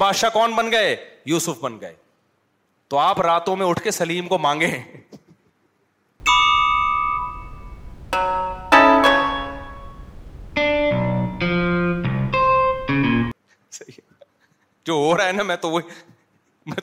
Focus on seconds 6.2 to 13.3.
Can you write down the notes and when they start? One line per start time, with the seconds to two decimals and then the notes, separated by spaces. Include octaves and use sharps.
6.26 B5 D6 D#6 C#7 E7
8.13 F#3
8.72 C#4 D#4 E4 A4
9.04 C#3 C#5 C#6
10.57 D4
10.91 B1
11.41 F3
12.04 C2
12.34 C5
12.89 C#3
13.04 A#2